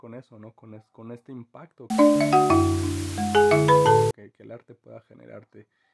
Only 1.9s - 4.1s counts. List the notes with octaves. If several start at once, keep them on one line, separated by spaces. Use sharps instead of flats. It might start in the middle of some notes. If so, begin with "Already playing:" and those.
Already playing: A3
D4 D5
D3
E5
F#4 F#5
F#2 E4 E5
D4
G#3
G#4 G#5
D3 E4 E5
B4 B5
A2 A4 A5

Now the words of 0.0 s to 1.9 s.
con eso, ¿no? Con, es, con este impacto